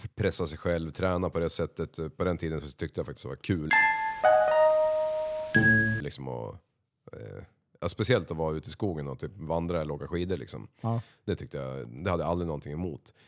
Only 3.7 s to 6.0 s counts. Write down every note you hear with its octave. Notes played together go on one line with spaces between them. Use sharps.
A5 G#6 A6 C7
D#5 F#5 G#5
D#5 A#5
C#2 A2 G#6